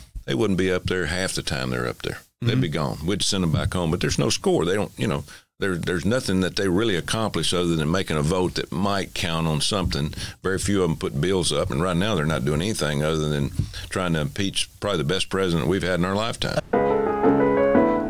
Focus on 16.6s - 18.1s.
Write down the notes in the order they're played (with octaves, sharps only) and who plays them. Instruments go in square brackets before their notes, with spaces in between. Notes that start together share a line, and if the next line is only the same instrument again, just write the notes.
[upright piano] C#2 C#3 G#3 [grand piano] B4
[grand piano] A4
G#4
[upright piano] C#2 C#3 G#3 [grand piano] A4
[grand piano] B4
C#5
[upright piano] E2 D3 A3 E4 [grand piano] B4